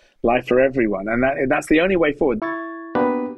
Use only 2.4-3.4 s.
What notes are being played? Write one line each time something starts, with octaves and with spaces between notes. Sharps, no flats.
E4 C#6 G#6 A6
A#3 B3 D4 F#4 G4 B4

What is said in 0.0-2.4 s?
life for everyone. And that, that's the only way forward.